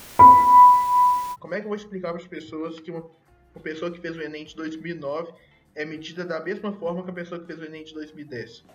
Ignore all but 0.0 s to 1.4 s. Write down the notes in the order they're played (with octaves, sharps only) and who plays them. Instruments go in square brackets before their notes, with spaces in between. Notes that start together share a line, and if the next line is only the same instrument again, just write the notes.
[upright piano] B5